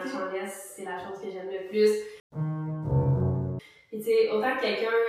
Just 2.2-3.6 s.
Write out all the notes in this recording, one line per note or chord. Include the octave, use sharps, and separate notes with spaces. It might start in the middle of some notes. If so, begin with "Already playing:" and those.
D#3
F1 C#2
F#2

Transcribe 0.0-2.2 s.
marche en laisse, c'est la chose que j'aime le plus.